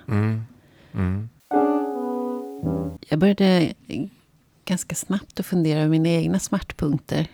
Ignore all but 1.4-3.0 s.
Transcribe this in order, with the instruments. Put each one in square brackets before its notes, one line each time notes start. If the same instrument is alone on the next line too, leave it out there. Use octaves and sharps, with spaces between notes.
[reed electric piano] C#4 G#4 F#5 [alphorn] D4
[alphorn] B3
[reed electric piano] E2 C#4 [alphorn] G2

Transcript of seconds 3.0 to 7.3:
Jag började ganska snabbt att fundera över mina egna smärtpunkter.